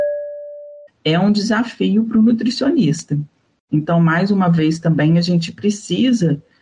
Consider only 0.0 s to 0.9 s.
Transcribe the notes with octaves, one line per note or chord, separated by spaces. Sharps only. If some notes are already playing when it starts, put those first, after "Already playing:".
Already playing: D5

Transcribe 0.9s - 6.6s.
é um desafio para o nutricionista. Então, mais uma vez, também a gente precisa